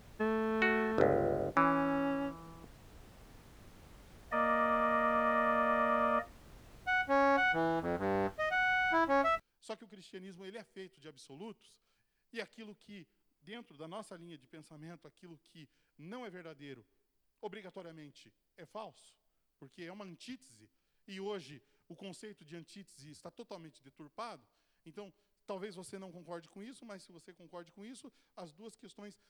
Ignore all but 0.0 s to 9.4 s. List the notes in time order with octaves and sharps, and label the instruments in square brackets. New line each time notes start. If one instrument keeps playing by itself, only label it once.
[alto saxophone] A3
[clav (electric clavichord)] F#4
G1 C#2
[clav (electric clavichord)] E3 [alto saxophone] C#4
[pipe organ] A#3 D5 D#5
[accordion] F#5
C#4
F#5
E3
F2
G2
D#5
F#5
E4
C#4
E5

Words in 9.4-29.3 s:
só que o cristianismo ele é feito de absolutos, e aquilo que dentro da nossa linha de pensamento, aquilo que não é verdadeiro, obrigatoriamente é falso, porque é uma antítese, e hoje o conceito de antítese está totalmente deturpado. Então, talvez você não concorde com isso, mas se você concorde com isso, as duas questões,